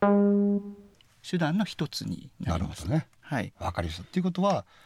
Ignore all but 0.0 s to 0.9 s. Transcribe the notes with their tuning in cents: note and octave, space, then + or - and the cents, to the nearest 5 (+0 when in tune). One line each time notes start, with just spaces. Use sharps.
G#3 -45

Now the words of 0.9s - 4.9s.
手段の一つにななります。るほどね。はい、わかりました。ということは、